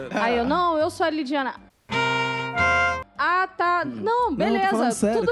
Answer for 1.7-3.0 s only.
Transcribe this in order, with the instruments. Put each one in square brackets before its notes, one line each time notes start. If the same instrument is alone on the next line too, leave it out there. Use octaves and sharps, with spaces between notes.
[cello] C3 A#4
[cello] E2 C5 [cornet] F5